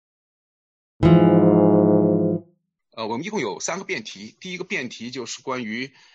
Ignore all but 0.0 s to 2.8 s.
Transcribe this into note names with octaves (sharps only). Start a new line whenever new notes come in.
G#2 E3 F3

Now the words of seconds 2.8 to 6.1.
呃，我们一共有三个辩题。第一个辩题就是关于